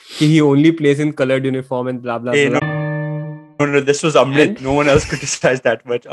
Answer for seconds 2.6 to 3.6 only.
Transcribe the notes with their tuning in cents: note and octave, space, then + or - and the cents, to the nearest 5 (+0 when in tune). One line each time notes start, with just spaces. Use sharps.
D#3 -30 D5 +0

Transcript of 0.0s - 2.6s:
कि he only plays in colored uniform and blah blah Hey, blah.